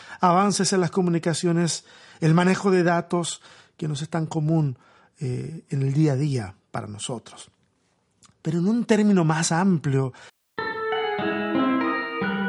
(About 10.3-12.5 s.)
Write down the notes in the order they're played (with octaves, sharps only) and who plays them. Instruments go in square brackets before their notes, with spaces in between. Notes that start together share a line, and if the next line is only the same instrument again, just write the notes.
[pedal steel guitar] A4
G#4 F#5
G#3 E4
C4 E4
A#4 D#6
G3 A#4 F#6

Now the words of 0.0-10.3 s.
avances en las comunicaciones, el manejo de datos, que nos es tan común eh, en el día a día para nosotros. Pero en un término más amplio